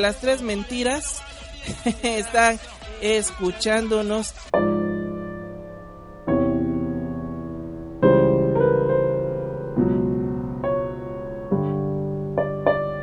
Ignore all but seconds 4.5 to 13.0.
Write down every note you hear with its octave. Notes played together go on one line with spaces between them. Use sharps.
G#2 F3 D5
E2 C3 E3 C#5
C#2 C#3 E3 G3 C5
A#4
B4
C5
C#2 B2 F#3
C#5
G2 D3 G3
D5
D5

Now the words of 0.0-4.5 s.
las Tres Mentiras. Están escuchándonos